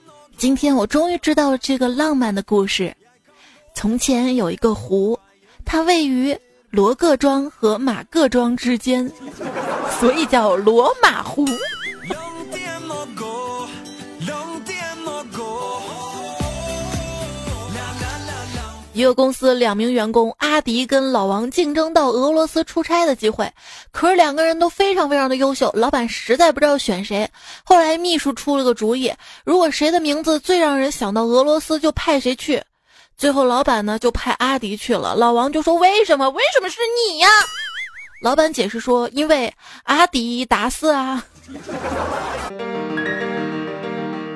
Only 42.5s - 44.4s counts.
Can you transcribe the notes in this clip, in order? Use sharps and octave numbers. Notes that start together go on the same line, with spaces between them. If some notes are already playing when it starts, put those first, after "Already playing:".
Already playing: G3
A#3
D#3
D#3
G#6
G3 A#6
A#3
D#3
D#3
G3
A#3
D#3
D#3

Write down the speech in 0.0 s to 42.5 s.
今天我终于知道了这个浪漫的故事。从前有一个湖，它位于罗各庄和马各庄之间，所以叫罗马湖。一个公司两名员工阿迪跟老王竞争到俄罗斯出差的机会，可是两个人都非常非常的优秀，老板实在不知道选谁。后来秘书出了个主意，如果谁的名字最让人想到俄罗斯，就派谁去。最后老板呢就派阿迪去了。老王就说：“为什么？为什么是你呀？”老板解释说：“因为阿迪达斯啊。